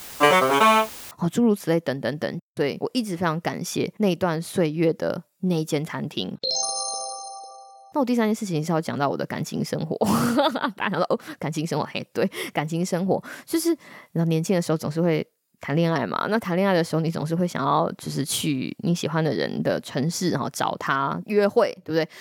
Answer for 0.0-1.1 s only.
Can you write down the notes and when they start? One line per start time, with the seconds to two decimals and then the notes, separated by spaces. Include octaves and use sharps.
0.20 D3
0.30 F#3
0.39 C3
0.49 C#3
0.59 A3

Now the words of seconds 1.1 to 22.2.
哦，诸如此类，等等等。对我一直非常感谢那段岁月的那间餐厅。那我第三件事情是要讲到我的感情生活，大家说哦，感情生活，嘿，对，感情生活就是，然后年轻的时候总是会谈恋爱嘛，那谈恋爱的时候，你总是会想要就是去你喜欢的人的城市，然后找他约会，对不对？